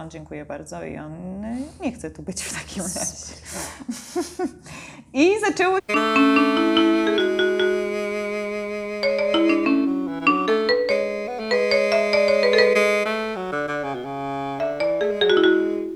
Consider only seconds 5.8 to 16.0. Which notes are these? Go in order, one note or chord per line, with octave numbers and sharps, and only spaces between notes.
G#3
A3 D4
C#4
D4
E4
E4
G#4
G#3 F#4
F#4
F#4
C#5
D5
E4
D4
A3 C#4
F#3
E3
E3
F#3 D4
A3 A4
B4
G#3 C#5
B3
A3
G#3 B4
C#5
E5
D5
C#5
B4
A4
B4
G#3
A3
F#3
D3
D3
C#3
B2
C#3
D3 E5
E3 D5
A3 G#4
G#3
F#3 G#4
G#3 F#4
E4
F#4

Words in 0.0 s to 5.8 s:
on dziękuję bardzo i on nie chce tu być w takim razie. I zaczęło